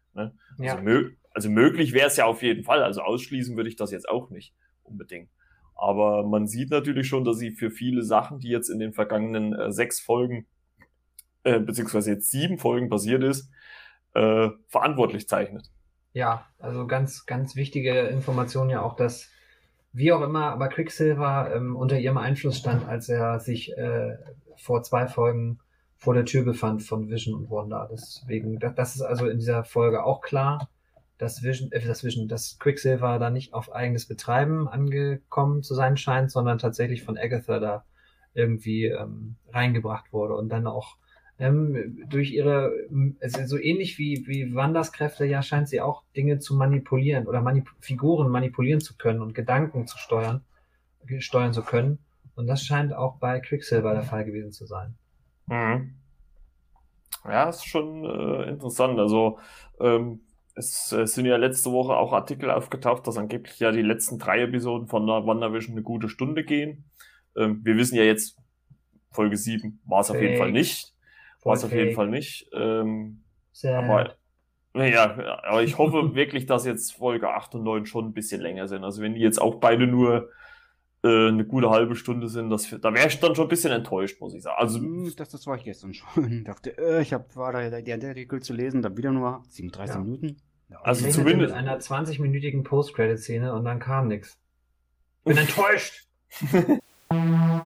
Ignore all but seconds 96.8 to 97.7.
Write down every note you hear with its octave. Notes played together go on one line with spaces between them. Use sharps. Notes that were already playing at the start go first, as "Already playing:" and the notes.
E3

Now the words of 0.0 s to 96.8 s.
Ne? Ja. Also, mö also möglich wäre es ja auf jeden Fall. Also ausschließen würde ich das jetzt auch nicht unbedingt. Aber man sieht natürlich schon, dass sie für viele Sachen, die jetzt in den vergangenen äh, sechs Folgen, äh, beziehungsweise jetzt sieben Folgen passiert ist, äh, verantwortlich zeichnet. Ja, also ganz, ganz wichtige Information ja auch, dass wie auch immer, aber Quicksilver ähm, unter ihrem Einfluss stand, als er sich äh, vor zwei Folgen vor der Tür befand von Vision und Wanda. Deswegen, das, das ist also in dieser Folge auch klar dass Vision, äh, das Vision, dass Quicksilver da nicht auf eigenes Betreiben angekommen zu sein scheint, sondern tatsächlich von Agatha da irgendwie ähm, reingebracht wurde und dann auch ähm, durch ihre, also so ähnlich wie, wie Wandas Kräfte, ja, scheint sie auch Dinge zu manipulieren oder manip Figuren manipulieren zu können und Gedanken zu steuern, steuern zu können. Und das scheint auch bei Quicksilver der Fall gewesen zu sein. Mhm. Ja, ist schon äh, interessant. Also ähm, es, es sind ja letzte Woche auch Artikel aufgetaucht, dass angeblich ja die letzten drei Episoden von der WandaVision eine gute Stunde gehen. Ähm, wir wissen ja jetzt Folge 7 war es auf jeden Fall nicht. War es auf jeden Fall nicht. Ähm, aber, ja, aber ich hoffe wirklich, dass jetzt Folge 8 und 9 schon ein bisschen länger sind. Also wenn die jetzt auch beide nur äh, eine gute halbe Stunde sind, das, da wäre ich dann schon ein bisschen enttäuscht, muss ich sagen. Also, hm, das, das war ich gestern schon. Ich dachte, äh, ich hab, war da der Artikel zu lesen, dann wieder nur 37 ja. Minuten. Ja, also zumindest mit einer 20-minütigen Post-Credit-Szene und dann kam nichts. Bin enttäuscht.